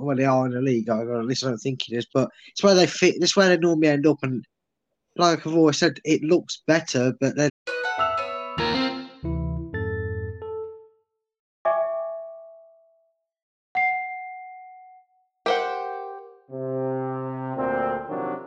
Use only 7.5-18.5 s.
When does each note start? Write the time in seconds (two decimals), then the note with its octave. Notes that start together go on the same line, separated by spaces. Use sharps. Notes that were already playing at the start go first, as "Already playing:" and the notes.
7.67 B4 C#5 D#5
7.84 A4 F#5
7.98 E5 E6 F7
8.18 B3 C#5
8.58 D#2 F4 A#4 G#6 F7
8.74 C4
9.23 D2 C3 E3 E4
9.73 F2 G#2 A4 A6
10.42 A4
11.65 D5 E5 G5 G#5 C#6 D6
13.75 F#5 C7
15.46 G4 A#4 C5 F#5
16.51 C3
17.56 D2 A#2 D3 C4
18.08 C3 D#3 F3 F#3 D4